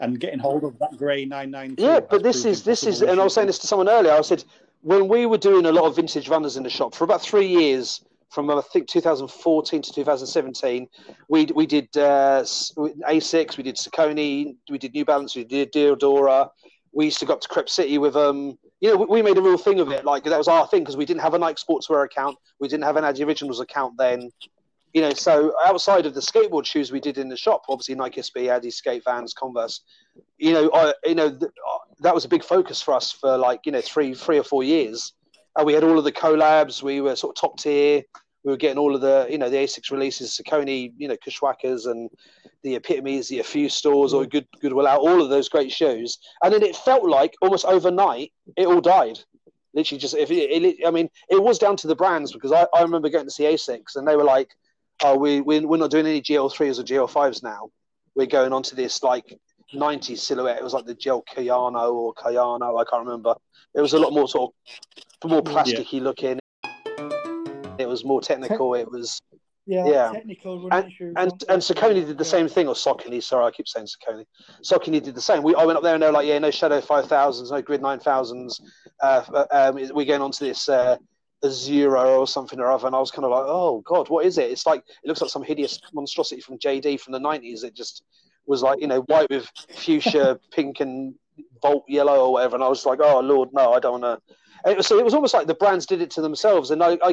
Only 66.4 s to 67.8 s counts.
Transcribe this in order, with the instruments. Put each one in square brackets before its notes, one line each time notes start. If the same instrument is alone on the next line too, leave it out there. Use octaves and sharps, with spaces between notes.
[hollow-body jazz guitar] G#5
A4
D3
D5
E4
C#3
F#2